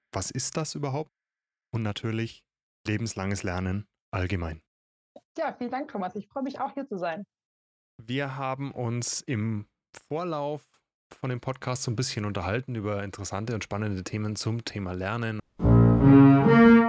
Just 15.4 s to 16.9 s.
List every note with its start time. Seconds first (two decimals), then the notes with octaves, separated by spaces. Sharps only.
15.62 A#1
16.02 C#3
16.45 A#3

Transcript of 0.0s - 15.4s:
Was ist das überhaupt? Und natürlich lebenslanges Lernen allgemein. Ja, vielen Dank, Thomas. Ich freue mich auch hier zu sein. Wir haben uns im Vorlauf von dem Podcast so ein bisschen unterhalten über interessante und spannende Themen zum Thema Lernen